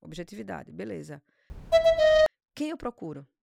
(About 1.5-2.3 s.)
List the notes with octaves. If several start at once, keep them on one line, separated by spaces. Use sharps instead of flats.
E5
E5
D#5